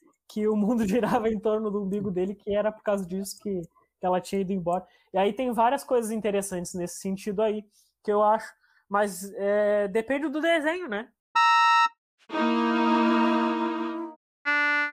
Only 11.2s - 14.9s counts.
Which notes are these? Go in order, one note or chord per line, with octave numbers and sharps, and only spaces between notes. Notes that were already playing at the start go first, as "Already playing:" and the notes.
A#5 E6
A#3 D#4 E4
D4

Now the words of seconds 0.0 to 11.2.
que o mundo girava em torno do umbigo dele, que era por causa disso que, que ela tinha ido embora. E aí tem várias coisas interessantes nesse sentido aí, que eu acho. Mas é, depende do desenho, né?